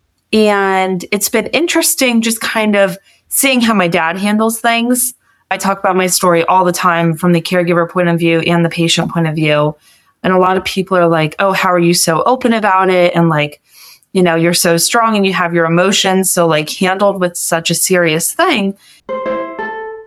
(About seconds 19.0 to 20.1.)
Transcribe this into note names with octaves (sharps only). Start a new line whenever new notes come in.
C5
E4 C5
A4